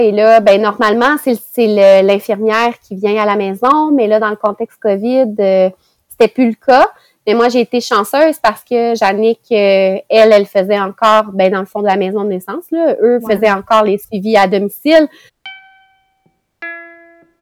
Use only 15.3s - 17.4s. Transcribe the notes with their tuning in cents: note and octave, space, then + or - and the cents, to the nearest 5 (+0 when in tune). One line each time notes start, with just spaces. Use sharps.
G5 -35
E4 +40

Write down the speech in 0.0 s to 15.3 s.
Et là, ben normalement, c'est l'infirmière qui vient à la maison, mais là, dans le contexte COVID, c'était plus le cas. Mais moi, j'ai été chanceuse parce que Jannick, euh, elle, elle faisait encore, ben, dans le fond de la maison de naissance, là, eux faisaient encore les suivis à domicile.